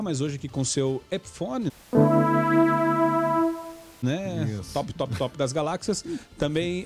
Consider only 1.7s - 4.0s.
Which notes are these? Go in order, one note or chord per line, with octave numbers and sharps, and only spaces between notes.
D3 A3 B3 E4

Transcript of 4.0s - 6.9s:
né? Isso. Top, top, top das galáxias. Também